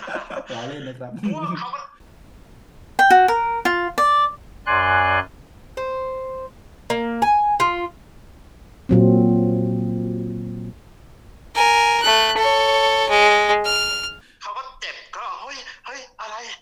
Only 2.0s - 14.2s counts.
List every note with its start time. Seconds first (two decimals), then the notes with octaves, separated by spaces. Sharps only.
2.99 G5
3.10 F#4
3.28 A#4
3.65 F4
3.98 D5
4.67 F#2 D5 G#5 C6 F#6
5.77 C5
6.90 A#3
7.22 G#5
7.60 F4
8.89 A#2 F#3 C4
11.55 A#4 G#5
12.02 A3 F#6
12.37 A4 C#5
13.09 G#3
13.65 F6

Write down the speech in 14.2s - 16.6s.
เขาก็เจ็บก็เฮ้ยเฮ้ยอะไร